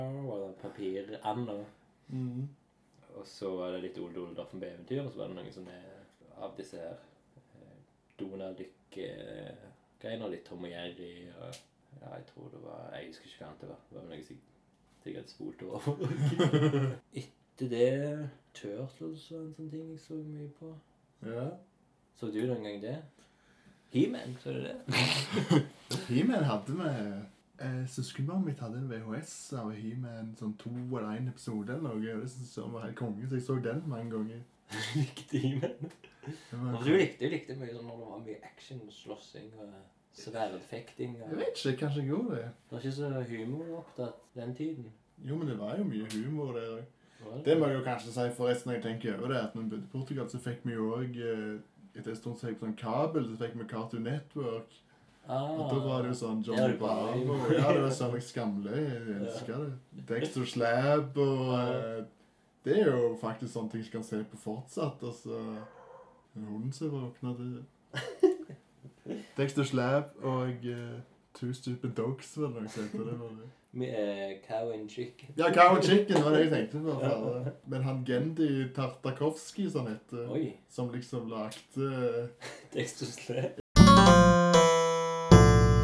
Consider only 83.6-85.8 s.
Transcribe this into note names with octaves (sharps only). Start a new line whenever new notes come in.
A1 A2 F#3 A3 D4
C#4
G3
F3
E3
B1 A2 D3 F3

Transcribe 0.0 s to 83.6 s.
qua, Papiranda. mm. Og så var det litt Ole Ole Doffen på eventyr, og så var det noen sånne av disse her eh, Donald Duck-greiene, litt Tom og Jerry og Ja, jeg tror det var Jeg husker ikke hva annet det var. Det var noe jeg sikkert spolte over. Etter det Turtles og en sånn ting jeg så mye på. Ja. Så du noen gang det? He-Man, så du det? He-Man hadde vi eh, Søskenbarnet mitt hadde en VHS av He-Man, sånn to eller én episode eller noe. og Det synes jeg var helt konge, så jeg så den mange ganger. likte He-Man. Og du likte, jo likte mye sånn når det var mye action, slåssing og sverdfekting. Jeg vet ikke, kanskje jeg gjorde det. Det var ikke så humoropptatt den tiden. Jo, men det var jo mye humor der òg. Var Det må jeg jo kanskje si forresten når jeg tenker over det, at når vi bodde i Portugal, så fikk vi jo òg etter en stund så gikk sånn kabel, så fikk vi Cartoon Network. Ah, Og da var det jo sånn John bare- Ja, det var jeg skamle. Jeg elsker det. Dexter Slab og uh, Det er jo faktisk sånne ting jeg kan se på fortsatt. Altså En hund som våkna det Dexter Slab og uh, Two Stupid Dogs, var det noe som het. Det var det. Med eh, cow and chicken. Ja, Cow and Chicken var det jeg tenkte på. ja. Men han Gendy Tartakovsky, som han heter, Oi. som liksom lagde Dexter Slab.